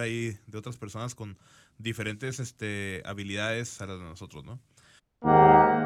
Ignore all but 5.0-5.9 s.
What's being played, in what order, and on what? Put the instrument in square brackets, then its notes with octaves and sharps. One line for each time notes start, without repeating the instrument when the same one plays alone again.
[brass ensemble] D#2 G#2 A#3 G4 F#5